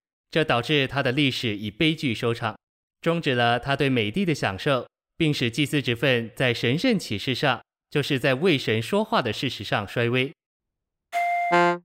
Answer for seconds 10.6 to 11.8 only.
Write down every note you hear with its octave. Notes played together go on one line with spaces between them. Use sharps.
F5
F3